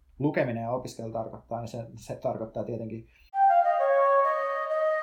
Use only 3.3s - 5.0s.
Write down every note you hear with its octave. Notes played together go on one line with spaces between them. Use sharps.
G5
F5
D#5
C#5
D#5
D#5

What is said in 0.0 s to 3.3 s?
lukeminen ja opiskelu tarkoittaa, niin se, se tarkoittaa tietenkin